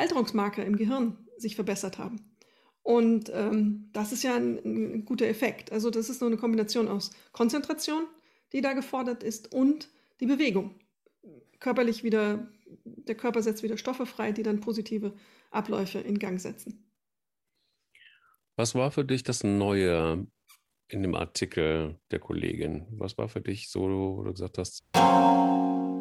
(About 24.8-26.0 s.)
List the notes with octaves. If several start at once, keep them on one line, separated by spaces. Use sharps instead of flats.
F#3 A#3 C4 C#4